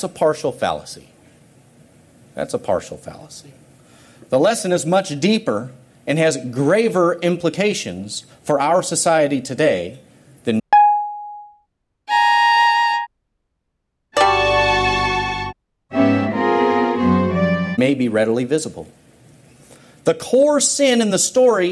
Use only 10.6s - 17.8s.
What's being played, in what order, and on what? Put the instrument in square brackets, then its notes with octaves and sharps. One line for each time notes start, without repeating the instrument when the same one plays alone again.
[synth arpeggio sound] G#5
[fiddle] G#5 A#5
[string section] G1 F#4 C#6 [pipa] G3 D5 [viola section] A5
[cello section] G#2 B3 C#4 G4 C#5 E5
B3 C4 F4 G#4 A#4
F#2 B3 F#4 C5
F3 G3 D5